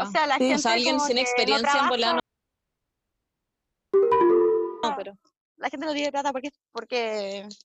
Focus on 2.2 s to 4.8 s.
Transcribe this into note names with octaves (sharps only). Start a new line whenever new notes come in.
G4
A#4
B5
F4
A4